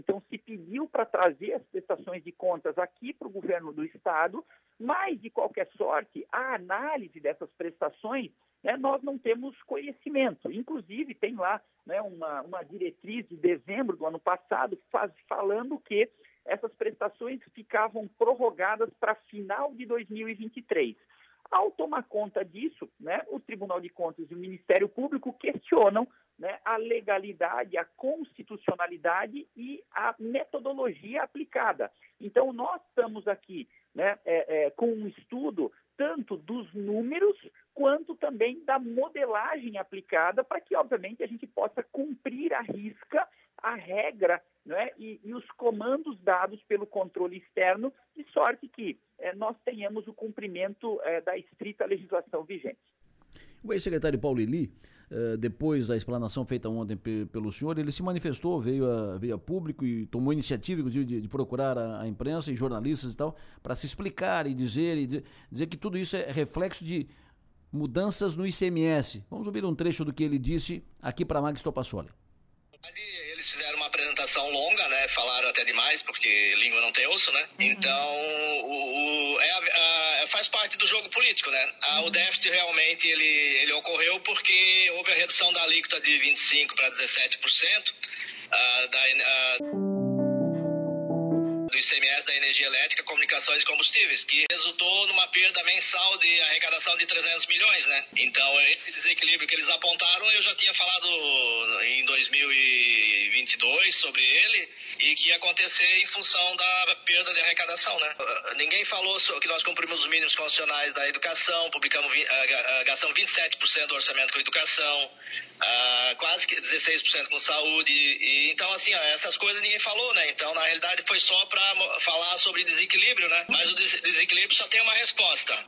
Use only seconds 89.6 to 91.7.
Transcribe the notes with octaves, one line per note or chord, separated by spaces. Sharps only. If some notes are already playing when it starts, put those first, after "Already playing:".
Already playing: D4
G3
C3
D4
E3
D4
D4
E3
E4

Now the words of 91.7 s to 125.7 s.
do ICMS da energia elétrica, comunicações e combustíveis, que resultou numa perda mensal de arrecadação de 300 milhões, né? Então, esse desequilíbrio que eles apontaram, eu já tinha falado em 2022 sobre ele e que ia acontecer em função da perda de arrecadação, né? Uh, ninguém falou que nós cumprimos os mínimos constitucionais da educação, publicamos, gastamos 27% do orçamento com educação, quase que 16% com saúde, e, então, assim, essas coisas ninguém falou, né? Então, na realidade, foi só para falar sobre desequilíbrio, né? Mas o des desequilíbrio só tem uma resposta.